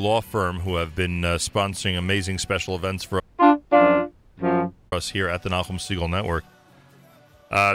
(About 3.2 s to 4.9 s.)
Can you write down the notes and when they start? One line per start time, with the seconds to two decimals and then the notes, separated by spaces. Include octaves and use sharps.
3.40 D4 F4
3.73 F#2 F3 D4 F4
4.39 F#2 F3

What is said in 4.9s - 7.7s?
us here at the Nachum Segal Network, uh,